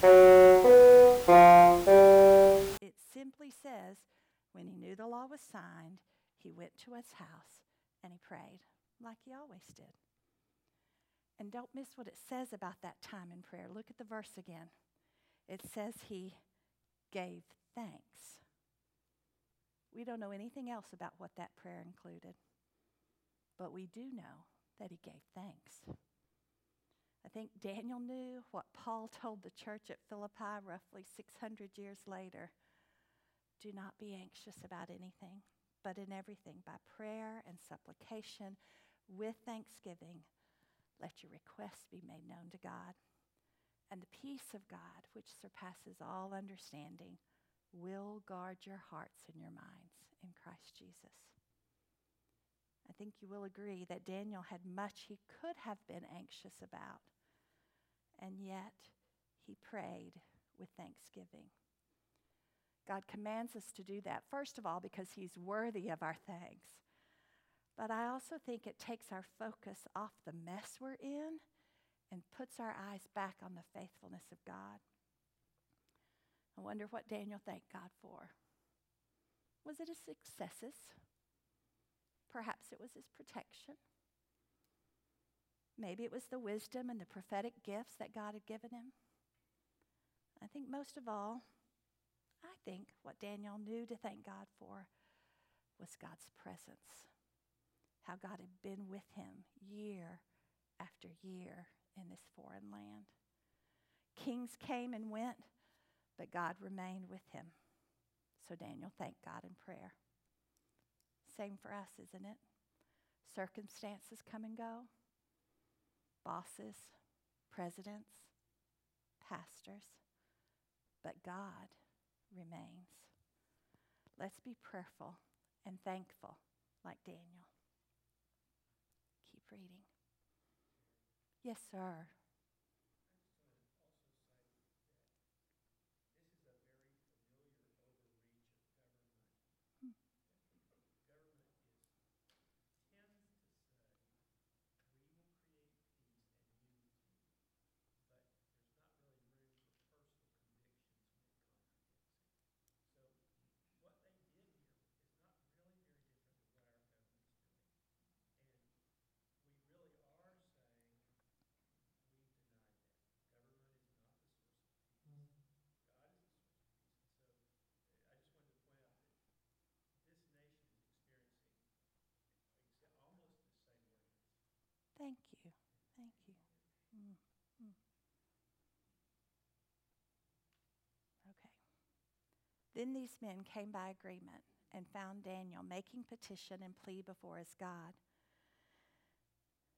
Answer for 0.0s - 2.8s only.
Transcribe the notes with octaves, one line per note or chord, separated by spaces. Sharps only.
F#3
B3
F3
G3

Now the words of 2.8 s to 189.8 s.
It simply says when he knew the law was signed, he went to his house and he prayed like he always did. And don't miss what it says about that time in prayer. Look at the verse again. It says he gave thanks. We don't know anything else about what that prayer included, but we do know that he gave thanks. I think Daniel knew what Paul told the church at Philippi roughly 600 years later. Do not be anxious about anything, but in everything, by prayer and supplication, with thanksgiving, let your requests be made known to God. And the peace of God, which surpasses all understanding, will guard your hearts and your minds in Christ Jesus. I think you will agree that Daniel had much he could have been anxious about, and yet he prayed with thanksgiving. God commands us to do that, first of all, because he's worthy of our thanks. But I also think it takes our focus off the mess we're in and puts our eyes back on the faithfulness of God. I wonder what Daniel thanked God for. Was it his successes? Perhaps it was his protection. Maybe it was the wisdom and the prophetic gifts that God had given him. I think most of all, I think what Daniel knew to thank God for was God's presence. How God had been with him year after year in this foreign land. Kings came and went, but God remained with him. So Daniel thanked God in prayer. Same for us, isn't it? Circumstances come and go. Bosses, presidents, pastors, but God remains. Let's be prayerful and thankful like Daniel. Reading. Yes, sir. Thank you. Thank you. Mm, mm. Okay. Then these men came by agreement and found Daniel making petition and plea before his God.